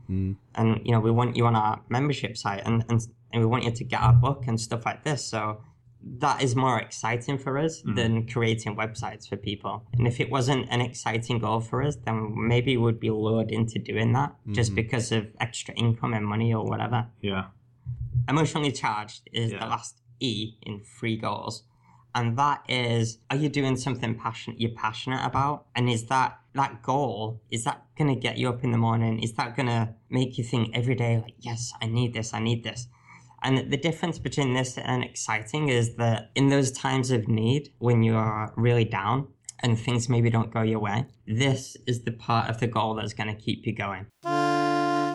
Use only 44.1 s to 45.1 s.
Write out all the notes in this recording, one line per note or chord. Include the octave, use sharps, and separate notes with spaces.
D3 F4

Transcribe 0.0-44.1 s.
Mm. And you know we want you on our membership site and, and and we want you to get our book and stuff like this. So that is more exciting for us mm. than creating websites for people. And if it wasn't an exciting goal for us, then maybe we would be lured into doing that just mm-hmm. because of extra income and money or whatever. Yeah. Emotionally charged is Yeah. the last E in free goals. And that is, are you doing something passionate you're passionate about? And is that that goal, is that gonna get you up in the morning? Is that gonna make you think every day like, yes, I need this, I need this? And the difference between this and exciting is that in those times of need, when you are really down, and things maybe don't go your way, this is the part of the goal that's going to keep you going.